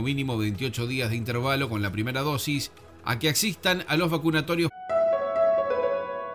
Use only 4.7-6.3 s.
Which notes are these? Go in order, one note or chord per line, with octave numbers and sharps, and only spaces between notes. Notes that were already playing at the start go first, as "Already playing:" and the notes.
Already playing: F#5
E5
C#5
E5
C#5
B4
C#5